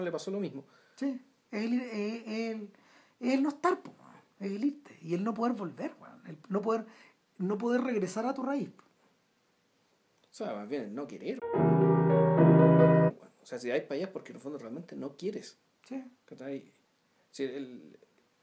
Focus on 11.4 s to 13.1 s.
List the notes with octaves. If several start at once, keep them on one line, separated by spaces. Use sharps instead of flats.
A#4
E2 C#3 E3 G3 G#4
G4 A#4
A#4 C#5
E2 C#3 E3 G3 B4 D#5
B4 D#5
B4 D#5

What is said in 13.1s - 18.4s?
bueno. O sea, si hay para allá es porque en el fondo realmente no quieres. Sí. Sí, el,